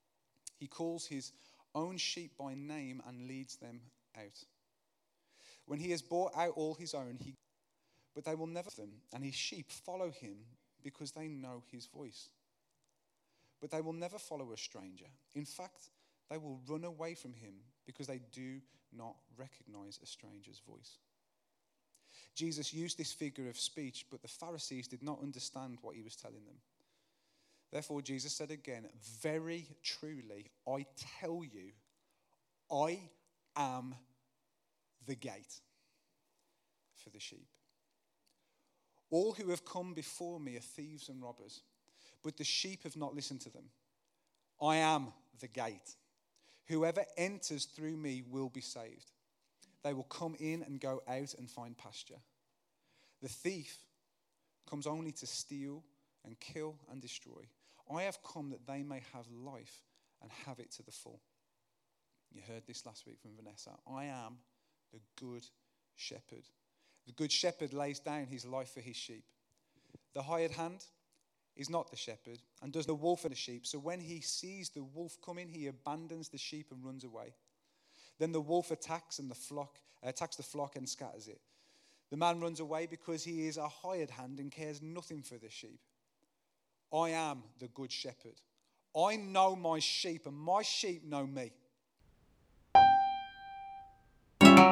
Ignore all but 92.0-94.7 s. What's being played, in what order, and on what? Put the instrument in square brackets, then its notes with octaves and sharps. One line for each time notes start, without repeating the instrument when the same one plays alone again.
[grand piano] G5
[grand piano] G3 C#4 F4 [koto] C#5 E5
[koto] F#3 [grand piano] D7